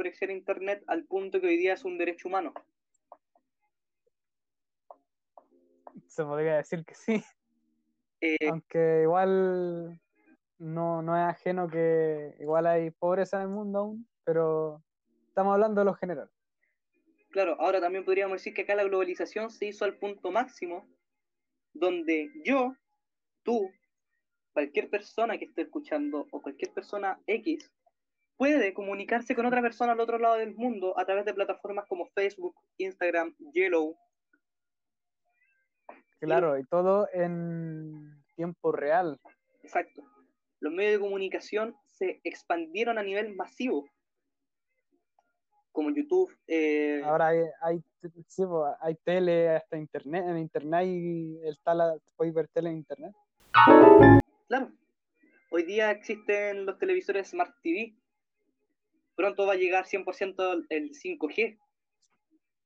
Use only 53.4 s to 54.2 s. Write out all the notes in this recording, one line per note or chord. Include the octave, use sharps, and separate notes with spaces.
A5 A#5 C#6 D#6 E6 F#6
C4 D#4 F4 A4 C#5 D5
E4 G4 G#4 E5 A5
G#1 A2 C#4 F4 A6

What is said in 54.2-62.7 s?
Claro, hoy día existen los televisores Smart TV. Pronto va a llegar 100% el 5G.